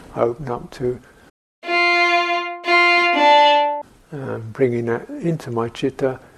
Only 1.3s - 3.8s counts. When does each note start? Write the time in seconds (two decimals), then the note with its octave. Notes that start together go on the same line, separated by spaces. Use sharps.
1.66 F4
2.66 F4
3.14 D4